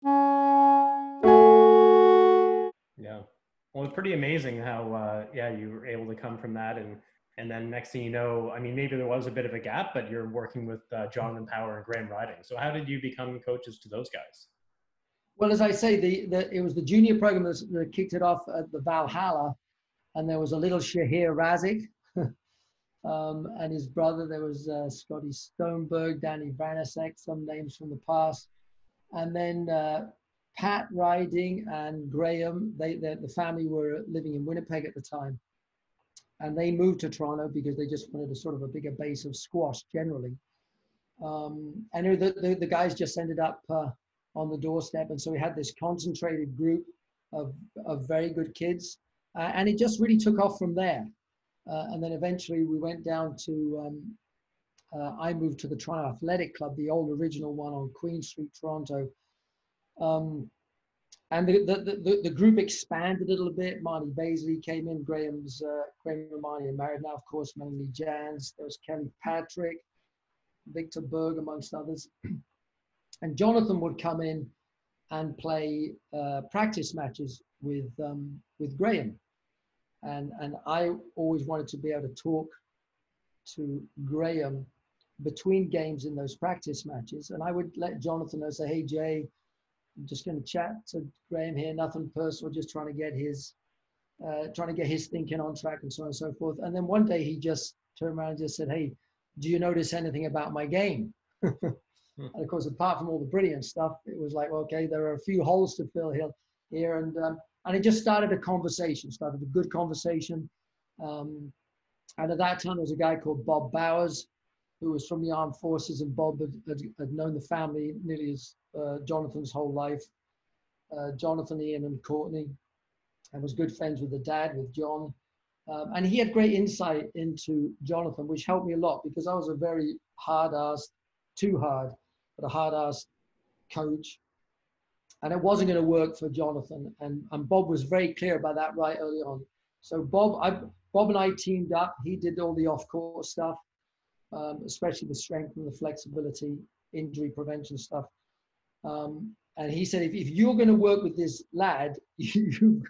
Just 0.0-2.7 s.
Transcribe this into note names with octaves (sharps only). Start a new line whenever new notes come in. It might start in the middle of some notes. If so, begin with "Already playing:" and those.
C#4
A3 F#4 G#5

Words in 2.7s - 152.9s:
Yeah. Well, it's pretty amazing how, uh, yeah, you were able to come from that. And, and then next thing you know, I mean, maybe there was a bit of a gap, but you're working with uh, Jonathan Power and Graham Ryding. So how did you become coaches to those guys? Well, as I say, the, the, it was the junior program that, that kicked it off at the Valhalla, and there was a little Shahir Razik, um, and his brother. There was uh, Scotty Stoneberg, Danny Vanasek, some names from the past, and then uh, Pat Ryding and Graham. They, the family were living in Winnipeg at the time, and they moved to Toronto because they just wanted a sort of a bigger base of squash generally. Um, and the, the, the guys just ended up. Uh, on the doorstep. And so we had this concentrated group of, of very good kids. uh, and it just really took off from there. Uh, and then eventually we went down to, um, uh, I moved to the Toronto Athletic Club, the old original one on Queen Street, Toronto. Um, and the, the, the, the, group expanded a little bit. Marnie Baizley came in, Graham's, uh, Graham and Marnie are married now, of course, Melanie Jans, there was Kelly Patrick, Victor Berg, amongst others. And Jonathan would come in and play uh, practice matches with, um, with Graham. And, and I always wanted to be able to talk to Graham between games in those practice matches. And I would let Jonathan know, say, hey, Jay, I'm just going to chat to Graham here, nothing personal, just trying to get his, uh, trying to get his thinking on track and so on and so forth. And then one day he just turned around and just said, hey, do you notice anything about my game? Hmm. and of course, apart from all the brilliant stuff, it was like, okay, there are a few holes to fill here, here and um, and it just started a conversation, started a good conversation. Um, and at that time, there was a guy called Bob Bowers, who was from the armed forces, and Bob had, had, had known the family nearly as uh, Jonathan's whole life. Uh, Jonathan, Ian, and Courtney, and was good friends with the dad, with John. Um, and he had great insight into Jonathan, which helped me a lot because I was a very hard-ass, too hard, but a hard-ass coach. And it wasn't going to work for Jonathan. And, and Bob was very clear about that right early on. So Bob, I, Bob and I teamed up. He did all the off-court stuff, um, especially the strength and the flexibility, injury prevention stuff. Um, and he said, if, if you're going to work with this lad, you, have